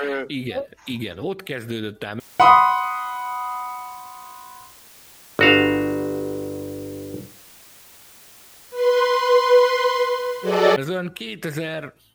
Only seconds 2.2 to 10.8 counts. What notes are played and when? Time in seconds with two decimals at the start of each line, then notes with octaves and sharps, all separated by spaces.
2.40 F#5 B5 C6 D#6
5.39 G1 F#4 F5
8.70 B4 C6
10.41 F#3 F#4 G#4 A4 D5 D#5